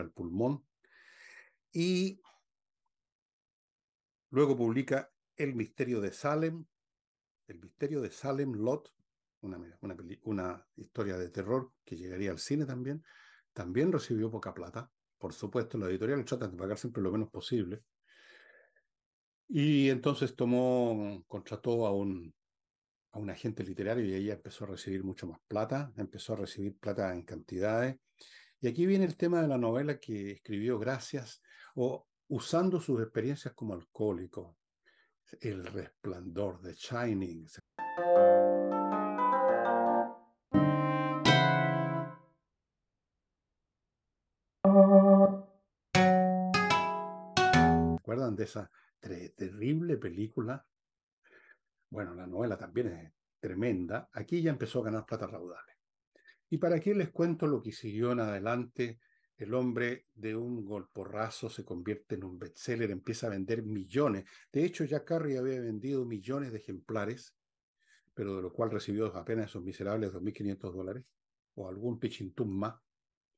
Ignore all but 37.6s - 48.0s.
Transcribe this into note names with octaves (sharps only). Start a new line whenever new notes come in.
A5
F3
G2
A4
G#3
B4
C4
A#2
A#3
D4
D3 C4 D#4
C#3 E3 E4 C5 F#5 B5
G3
F#3
G#4
E4
F#4
E2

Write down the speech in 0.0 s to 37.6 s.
al pulmón, y luego publica El misterio de Salem, El misterio de Salem Lot, una, historia de terror que llegaría al cine también, también recibió poca plata. Por supuesto, la editorial trata de pagar siempre lo menos posible. Y entonces tomó, contrató a un, a un agente literario y ella empezó a recibir mucho más plata, empezó a recibir plata en cantidades. Y aquí viene el tema de la novela que escribió gracias o usando sus experiencias como alcohólico. El resplandor de Shining, ¿se